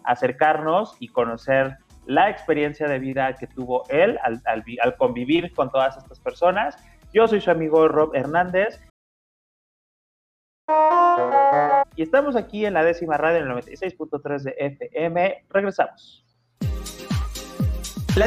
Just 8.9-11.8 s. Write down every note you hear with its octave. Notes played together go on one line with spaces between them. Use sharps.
D#4
F4
B2
C#4
D3
C#4